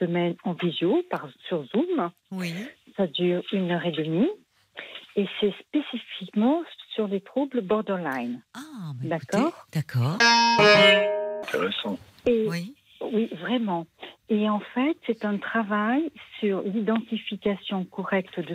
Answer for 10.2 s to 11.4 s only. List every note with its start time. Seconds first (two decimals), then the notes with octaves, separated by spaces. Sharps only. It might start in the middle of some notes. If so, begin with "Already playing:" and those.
Already playing: A#3
10.59 G#3
10.75 G3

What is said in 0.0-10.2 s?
semaine en visio, par, sur Zoom. oui, Ça dure une heure et demie. Et c'est spécifiquement sur les troubles borderline. ah, bah, D'accord. d'accord.